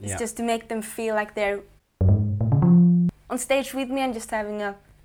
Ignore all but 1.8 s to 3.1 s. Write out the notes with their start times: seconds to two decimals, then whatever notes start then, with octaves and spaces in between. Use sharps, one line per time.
2.01 F#2
2.09 G#2
2.41 A2
2.52 C#3
2.62 F3